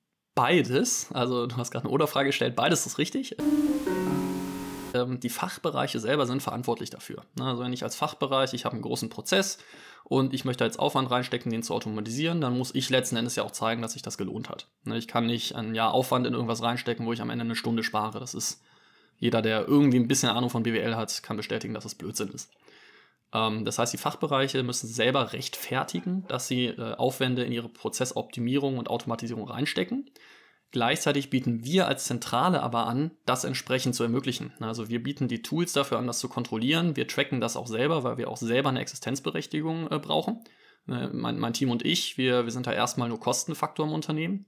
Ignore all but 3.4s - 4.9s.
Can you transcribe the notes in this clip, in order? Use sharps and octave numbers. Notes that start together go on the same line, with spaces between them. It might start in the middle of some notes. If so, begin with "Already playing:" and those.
Already playing: C4 D4 D#4
C4
F#3
C#3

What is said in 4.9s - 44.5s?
Ähm, die Fachbereiche selber sind verantwortlich dafür. Also wenn ich als Fachbereich, ich habe einen großen Prozess und ich möchte jetzt Aufwand reinstecken, den zu automatisieren, dann muss ich letzten Endes ja auch zeigen, dass sich das gelohnt hat. Ne, ich kann nicht ein Jahr Aufwand in irgendwas reinstecken, wo ich am Ende eine Stunde spare. Das ist jeder, der irgendwie ein bisschen Ahnung von BWL hat, kann bestätigen, dass das Blödsinn ist. Ähm, das heißt, die Fachbereiche müssen selber rechtfertigen, dass sie äh, Aufwände in ihre Prozessoptimierung und Automatisierung reinstecken. Gleichzeitig bieten wir als Zentrale aber an, das entsprechend zu ermöglichen. Also wir bieten die Tools dafür an, das zu kontrollieren. Wir tracken das auch selber, weil wir auch selber eine Existenzberechtigung äh, brauchen. Äh, mein, mein, Team und ich, wir, wir sind da erstmal nur Kostenfaktor im Unternehmen.